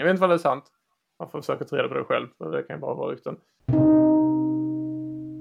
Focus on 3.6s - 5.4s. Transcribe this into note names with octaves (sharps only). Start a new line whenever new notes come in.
C3 D#4